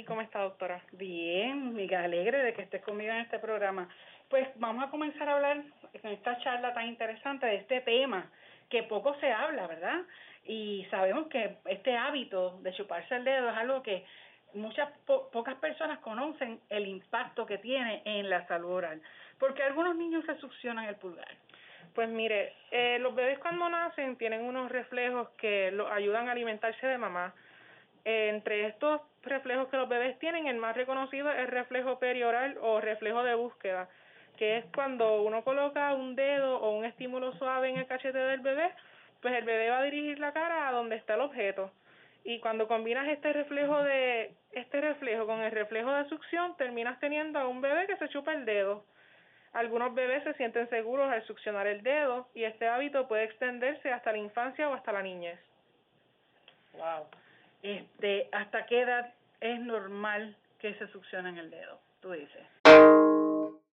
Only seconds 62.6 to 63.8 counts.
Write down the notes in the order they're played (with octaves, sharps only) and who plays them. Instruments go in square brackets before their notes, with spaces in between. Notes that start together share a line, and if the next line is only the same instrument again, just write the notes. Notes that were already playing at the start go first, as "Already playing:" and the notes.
[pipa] D#3 G#3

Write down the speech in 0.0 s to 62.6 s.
¿Cómo está, doctora? Bien, me alegre de que estés conmigo en este programa. Pues vamos a comenzar a hablar en esta charla tan interesante de este tema que poco se habla, ¿verdad? Y sabemos que este hábito de chuparse el dedo es algo que muchas pocas personas conocen el impacto que tiene en la salud oral, porque algunos niños se succionan el pulgar. Pues mire, eh, los bebés cuando nacen tienen unos reflejos que los ayudan a alimentarse de mamá. Eh, entre estos reflejos que los bebés tienen, el más reconocido es el reflejo perioral o reflejo de búsqueda, que es cuando uno coloca un dedo o un estímulo suave en el cachete del bebé, pues el bebé va a dirigir la cara a donde está el objeto. Y cuando combinas este reflejo de este reflejo con el reflejo de succión, terminas teniendo a un bebé que se chupa el dedo. Algunos bebés se sienten seguros al succionar el dedo y este hábito puede extenderse hasta la infancia o hasta la niñez. Wow. Este, ¿hasta qué edad es normal que se succionen el dedo? Tú dices.